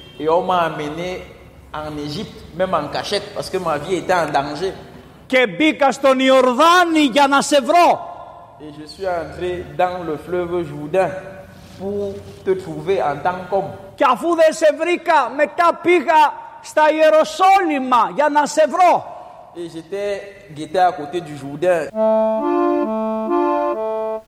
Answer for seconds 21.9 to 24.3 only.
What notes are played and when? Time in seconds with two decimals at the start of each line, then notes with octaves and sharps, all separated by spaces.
21.94 A3
22.38 D4 F4
22.82 A3
23.28 D4 F4
23.71 A3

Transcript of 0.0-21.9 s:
et on m'a amené en Égypte, même en cachette, parce que ma vie était en danger. Και μπήκα στον Ιορδάνη για να σε βρω. Et je suis entré dans le fleuve Jourdain pour te trouver en tant qu'homme. Και αφού δεν σε βρήκα, μετά πήγα στα Ιεροσόλυμα για να σε βρω. Et j'étais guetté à côté du Jourdain.